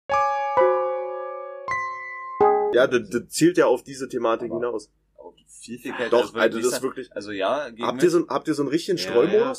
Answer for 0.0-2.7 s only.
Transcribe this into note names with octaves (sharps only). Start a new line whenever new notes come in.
C#5 G#5 D6
F#4 C5 B5
C6 B6
G#4 G5